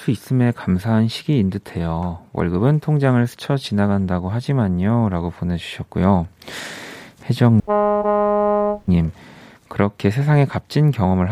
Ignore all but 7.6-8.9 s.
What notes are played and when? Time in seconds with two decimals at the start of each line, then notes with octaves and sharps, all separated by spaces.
7.69 G#3
8.04 G#3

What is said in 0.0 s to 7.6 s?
수 있음에 감사한 시기인 듯해요. 월급은 통장을 스쳐 지나간다고 하지만요. 라고 보내주셨고요. 혜정